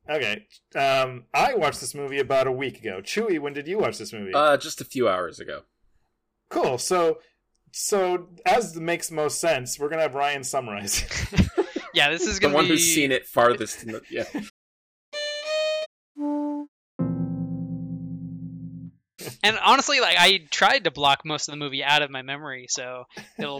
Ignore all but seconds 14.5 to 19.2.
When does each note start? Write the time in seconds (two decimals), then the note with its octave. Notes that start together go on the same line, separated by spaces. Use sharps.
15.13 D5
15.44 D#5
16.17 D4
16.99 C#2 A#2 E3 F3 C4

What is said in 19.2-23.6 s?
And honestly, like I tried to block most of the movie out of my memory, so it'll